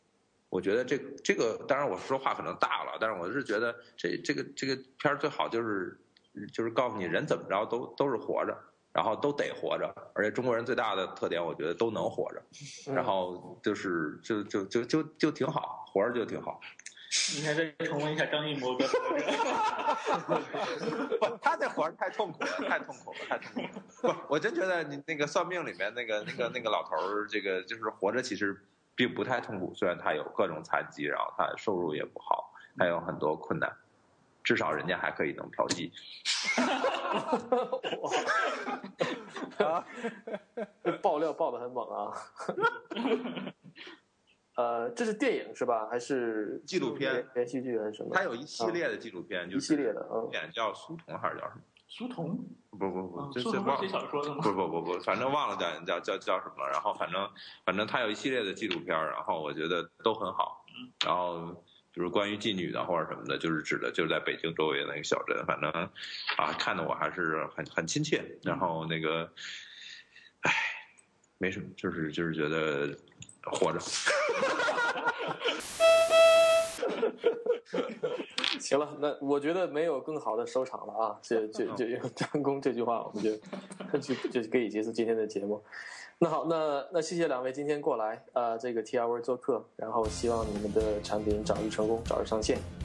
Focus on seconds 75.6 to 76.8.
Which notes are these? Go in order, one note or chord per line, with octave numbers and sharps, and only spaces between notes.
E5
E5